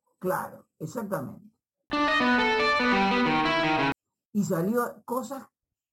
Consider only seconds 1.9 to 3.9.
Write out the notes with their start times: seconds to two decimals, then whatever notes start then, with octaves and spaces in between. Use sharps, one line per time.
1.93 D4
2.08 D#5
2.20 B3
2.38 A4
2.60 D5
2.80 B3
2.92 G3
3.11 B3
3.26 D#3
3.45 E4
3.63 D#3
3.79 C#3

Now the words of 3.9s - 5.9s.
Y salió cosas